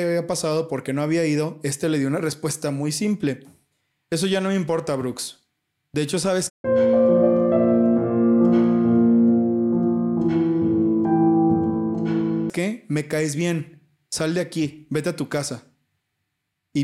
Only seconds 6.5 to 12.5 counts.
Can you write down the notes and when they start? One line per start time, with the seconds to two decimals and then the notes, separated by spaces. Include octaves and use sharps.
6.64 A#2 C5
6.93 D5
7.08 F3
7.23 D5
7.52 A#2 E5
7.97 A#2
8.40 F3
8.85 A#2
9.28 A#2
9.72 F3
10.17 E3
10.62 A2
11.05 E3 G5
11.50 A2
11.94 E3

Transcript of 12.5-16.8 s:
qué? Me caes bien. Sal de aquí, vete a tu casa. Y